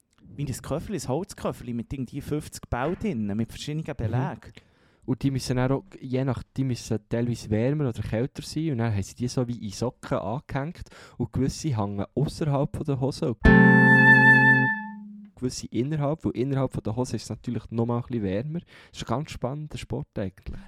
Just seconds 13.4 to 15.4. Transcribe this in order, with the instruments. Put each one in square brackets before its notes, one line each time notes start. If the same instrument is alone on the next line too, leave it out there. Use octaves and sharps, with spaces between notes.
[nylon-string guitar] C3 A3 [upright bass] F#3 G#3 [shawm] A5